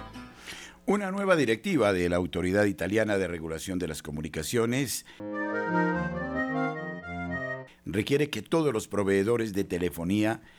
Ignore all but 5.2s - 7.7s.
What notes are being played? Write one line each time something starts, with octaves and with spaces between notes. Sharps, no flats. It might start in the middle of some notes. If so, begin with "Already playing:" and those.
Already playing: G#2
D5
D#4
A#4
F3
A#4
D#2 C5
D5
C4
D#5
D#3
F5
F2 D#5
F2 F5
C3 D#5